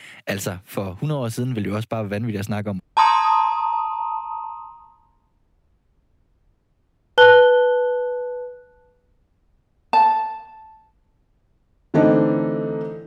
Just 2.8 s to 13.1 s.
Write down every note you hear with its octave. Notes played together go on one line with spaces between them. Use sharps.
A5 A#5 C6 D#6
B4 A5 F#6 G7
A5
D3 E3 A3 C4 D4 D#4